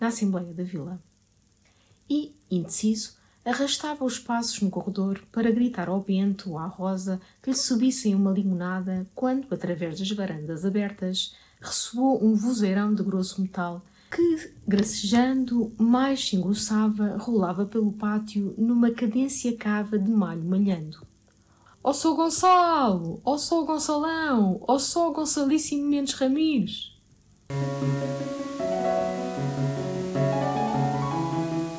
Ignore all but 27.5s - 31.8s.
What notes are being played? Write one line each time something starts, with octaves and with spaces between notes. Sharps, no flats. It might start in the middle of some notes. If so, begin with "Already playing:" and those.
Already playing: C#3
C#4
C#3
C#4
C#4
C#4
F#3 E5
F#5
B3
C#5 E5
F#3
B3
C#3
C#3
F#3
F#3
C#3 C#5 E5
C#4 G#5
D5 F#5
A3 G#5
F#5 A5
C#3
C#3 B5
C#6
E3 G#5 B5
E3
E3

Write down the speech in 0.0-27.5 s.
na Assembleia da Vila. E, indeciso, arrastava os passos no corredor para gritar ao Bento ou à Rosa que lhe subissem uma limonada quando, através das varandas abertas, ressoou um vozeirão de grosso metal que, gracejando, mais se engrossava, rolava pelo pátio numa cadência cava de malho malhando. Ó oh, sou Gonçalo! Ó oh, sou Gonçalão! Ó oh, sou Gonçalíssimo Mendes Ramires!